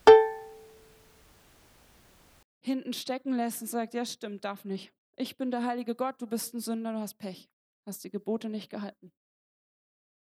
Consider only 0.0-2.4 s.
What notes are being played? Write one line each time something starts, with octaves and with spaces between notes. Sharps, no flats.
A4 G5